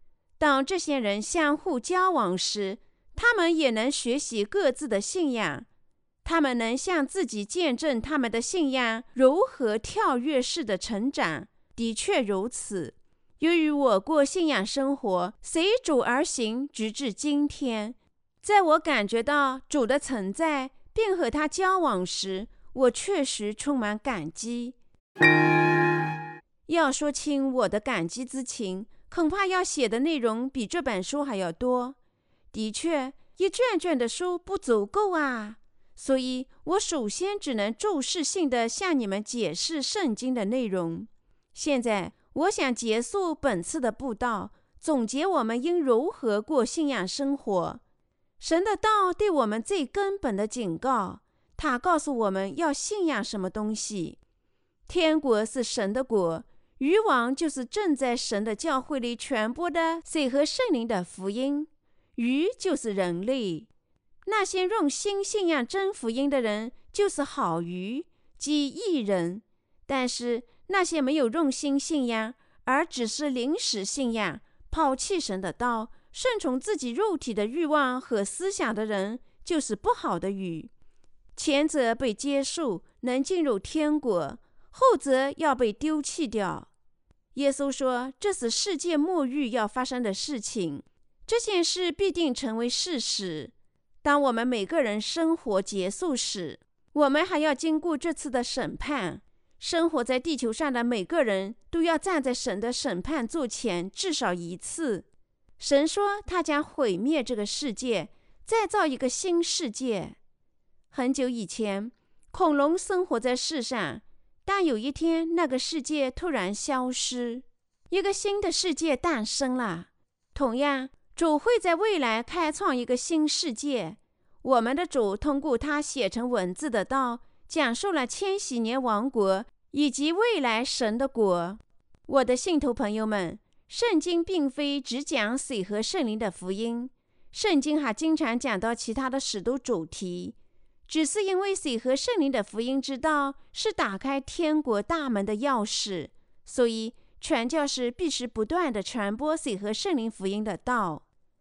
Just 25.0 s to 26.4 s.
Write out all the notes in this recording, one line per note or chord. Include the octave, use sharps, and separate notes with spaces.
D#3 F4 G#5 A#6 D7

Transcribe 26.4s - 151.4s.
要说清我的感激之情，恐怕要写的内容比这本书还要多。的确，一卷卷的书不足够啊！所以我首先只能注释性的向你们解释圣经的内容。现在，我想结束本次的布道，总结我们应如何过信仰生活。神的道对我们最根本的警告，他告诉我们要信仰什么东西。天国是神的国，渔王就是正在神的教会里传播的水和圣灵的福音，鱼就是人类。那些用心信仰真福音的人，就是好鱼，即义人。但是那些没有用心信仰，而只是临时信仰、抛弃神的道、顺从自己肉体的欲望和思想的人，就是不好的鱼。前者被接受，能进入天国；后者要被丢弃掉。耶稣说：“这是世界末日要发生的事情，这件事必定成为事实。”当我们每个人生活结束时，我们还要经过这次的审判。生活在地球上的每个人都要站在神的审判座前至少一次。神说他将毁灭这个世界，再造一个新世界。很久以前，恐龙生活在世上，但有一天，那个世界突然消失，一个新的世界诞生了。同样。主会在未来开创一个新世界。我们的主通过他写成文字的道，讲述了千禧年王国以及未来神的国。我的信徒朋友们，圣经并非只讲水和圣灵的福音，圣经还经常讲到其他的许多主题。只是因为水和圣灵的福音之道是打开天国大门的钥匙，所以传教士必须不断地传播水和圣灵福音的道。